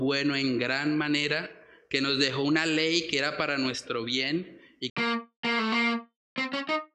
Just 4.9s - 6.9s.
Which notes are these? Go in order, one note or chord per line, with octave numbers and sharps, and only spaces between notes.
A#3
A#3
A3
A#3
C4
C#4
D#4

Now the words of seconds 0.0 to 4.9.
bueno en gran manera, que nos dejó una ley que era para nuestro bien y